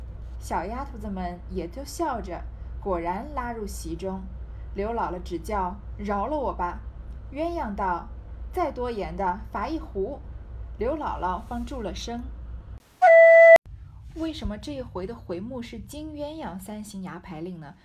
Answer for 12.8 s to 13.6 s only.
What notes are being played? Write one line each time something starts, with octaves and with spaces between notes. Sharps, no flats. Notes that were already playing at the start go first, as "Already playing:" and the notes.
F#5
E5